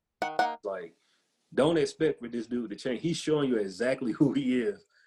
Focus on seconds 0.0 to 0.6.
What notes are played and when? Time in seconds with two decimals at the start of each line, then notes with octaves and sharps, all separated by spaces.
0.22 D#3 F#5
0.39 A#3 D#4 F#5